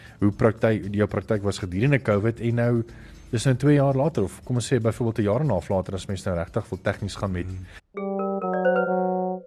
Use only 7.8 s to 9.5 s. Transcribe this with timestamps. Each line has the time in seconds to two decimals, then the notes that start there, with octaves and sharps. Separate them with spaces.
7.97 G3 G#4
8.19 A#4
8.42 F#3 A#4
8.53 D5
8.65 C5
8.76 B4
8.87 F#3